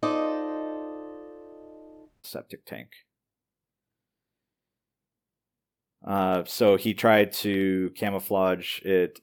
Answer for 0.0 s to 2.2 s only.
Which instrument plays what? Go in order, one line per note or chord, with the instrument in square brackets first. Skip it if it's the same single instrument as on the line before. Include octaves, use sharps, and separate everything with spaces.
[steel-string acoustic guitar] D#4 F4 A4 C5 D5 D#5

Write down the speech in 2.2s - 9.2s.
septic tank uh, so he tried to camouflage it